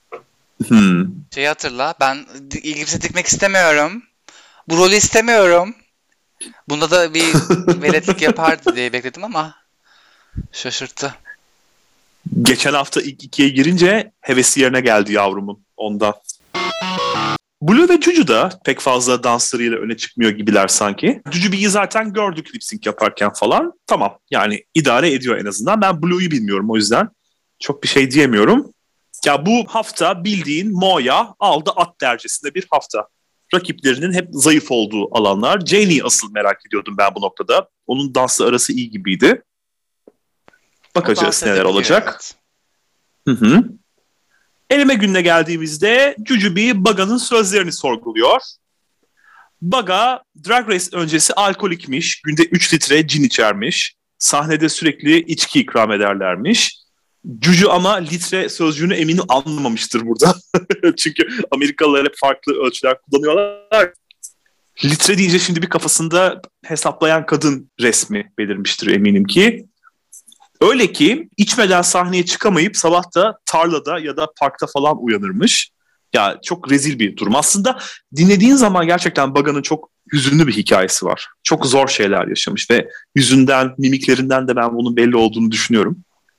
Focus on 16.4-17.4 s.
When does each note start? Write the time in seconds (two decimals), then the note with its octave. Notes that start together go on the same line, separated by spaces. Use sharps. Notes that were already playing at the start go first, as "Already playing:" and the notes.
16.55 F#3 F4
16.70 E5
16.81 F#3
16.98 B4 C#5
17.14 D2 A2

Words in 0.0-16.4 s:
Hmm. Şeyi hatırla ben ilgimizi dikmek istemiyorum. Bu rolü istemiyorum. Bunda da bir veletlik yapardı diye bekledim ama şaşırttı. Geçen hafta ilk ikiye girince hevesi yerine geldi yavrumun ondan.